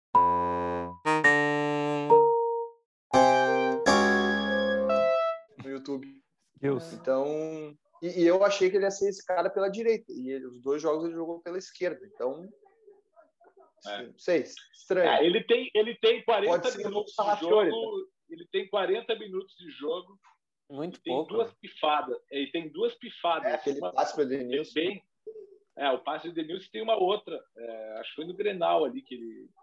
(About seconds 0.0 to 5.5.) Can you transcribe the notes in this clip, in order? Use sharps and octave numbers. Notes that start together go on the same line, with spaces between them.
F2 B5
D#3
D3 A#6
A#4 A#5
C3 G5 G#5
A#4
C#2 C#4 F#4 G4 G#6
C5
E5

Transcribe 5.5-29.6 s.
no YouTube. Deus. Então. E, e, eu achei que ele ia ser esse cara pela direita. E ele, os dois jogos ele jogou pela esquerda. Então. É. Não sei, estranho. É, ele, tem, ele tem 40 minutos de jogo. Ele tem 40 minutos de jogo muito tem pouco. Duas pifadas. Ele tem duas pifadas. É, aquele uma, passe para o Denilson. Bem, é, o passe do Denilson tem uma outra. É, acho que foi no Grenal ali que ele.